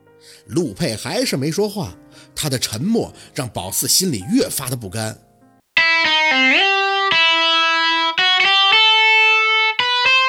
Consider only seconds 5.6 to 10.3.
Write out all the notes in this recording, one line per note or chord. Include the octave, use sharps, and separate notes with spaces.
E4
D#4
C4
G4
E4
F#4
F#4
G4
A4
B4
C5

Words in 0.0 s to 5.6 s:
陆佩还是没说话，他的沉默让宝四心里越发的不甘。